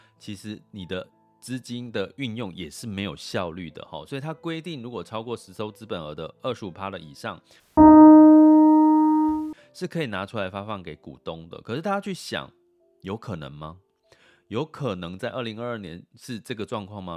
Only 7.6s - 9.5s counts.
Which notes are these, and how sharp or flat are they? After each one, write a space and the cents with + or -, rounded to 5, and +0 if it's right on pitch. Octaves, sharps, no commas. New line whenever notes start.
D#4 -15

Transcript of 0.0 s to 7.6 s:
其实你的资金的运用也是没有效率的哈。所以它规定，如果超过实收资本额的二十五趴的以上，